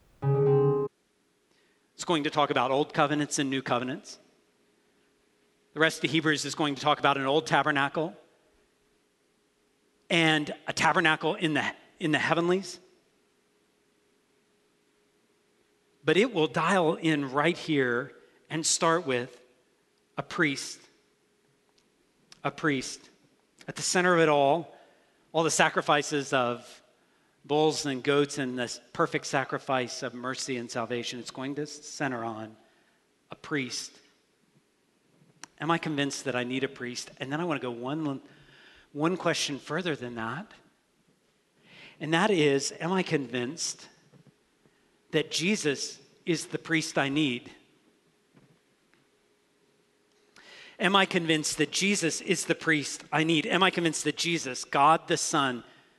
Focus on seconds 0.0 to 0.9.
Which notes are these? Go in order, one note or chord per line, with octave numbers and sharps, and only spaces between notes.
C#3
D3
C4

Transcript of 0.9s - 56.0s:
It's going to talk about old covenants and new covenants. The rest of Hebrews is going to talk about an old tabernacle and a tabernacle in the, in the heavenlies. But it will dial in right here and start with a priest. A priest. At the center of it all, all the sacrifices of bulls and goats and this perfect sacrifice of mercy and salvation, it's going to center on a priest. Am I convinced that I need a priest? And then I want to go one, one question further than that. And that is Am I convinced that Jesus is the priest I need? Am I convinced that Jesus is the priest I need? Am I convinced that Jesus, God the Son,